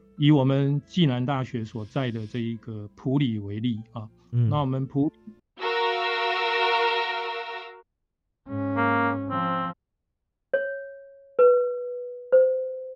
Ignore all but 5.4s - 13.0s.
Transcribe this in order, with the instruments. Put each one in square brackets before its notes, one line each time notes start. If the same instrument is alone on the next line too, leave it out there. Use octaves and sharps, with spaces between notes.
[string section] F#4 A#4 F5 E6 A#6
[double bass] G#2 C#4
[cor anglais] A#3
[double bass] F3 [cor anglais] C4
[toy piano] C#5
B4
C5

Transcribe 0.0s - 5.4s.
以我们暨南大学所在的这一个普里为例啊，那我们普